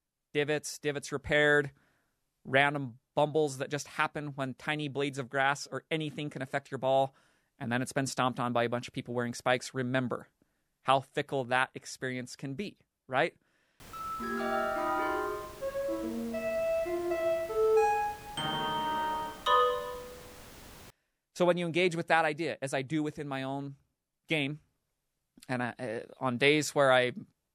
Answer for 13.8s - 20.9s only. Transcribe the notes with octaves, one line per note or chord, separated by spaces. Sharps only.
E6
A#3 F4 G4 G#6
D#5 E5 G5 D6 E6 F6
D#5
D#4 F4 G5 B5 D#6 F6
F#4 G#4 D#5 C6
C#5
E4
A#3
E5
F4
E5
A4
G#5
D#3 F#3 A3 D4 D#4 G7
B4 D5 B5 C6 D#6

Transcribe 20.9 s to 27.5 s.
So when you engage with that idea, as I do within my own game, and I, uh, on days where I